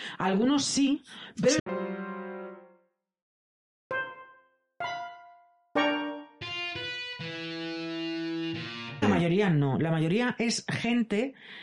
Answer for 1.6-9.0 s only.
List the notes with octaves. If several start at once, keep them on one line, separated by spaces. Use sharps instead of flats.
F#3 G3 F4 C5
C5
F5 B5
D4 A#4 D5 G5 A#5 C#6
F4
B4
E3
A#2